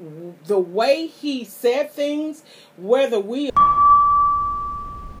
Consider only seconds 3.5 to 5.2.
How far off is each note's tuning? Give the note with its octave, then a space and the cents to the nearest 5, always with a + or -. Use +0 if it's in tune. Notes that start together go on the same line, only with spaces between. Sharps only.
D6 -25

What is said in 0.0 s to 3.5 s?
the way he said things, whether we